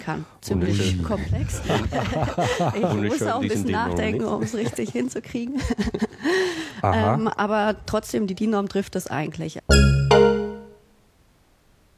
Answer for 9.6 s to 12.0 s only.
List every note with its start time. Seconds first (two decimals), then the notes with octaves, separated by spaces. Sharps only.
9.69 C#2 F6 G#6 D#7
10.11 G#3 A#4 F5 F#6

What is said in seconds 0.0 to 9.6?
kann. Ziemlich komplex. ich muss auch ein bisschen nachdenken, um es richtig hinzukriegen. Ähm, aber trotzdem, die DIN-Norm trifft es eigentlich.